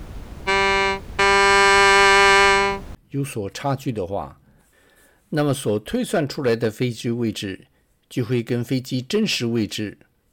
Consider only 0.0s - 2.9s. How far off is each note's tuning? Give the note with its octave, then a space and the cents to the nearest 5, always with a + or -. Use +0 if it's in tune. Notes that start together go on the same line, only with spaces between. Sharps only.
G3 -5
G3 +15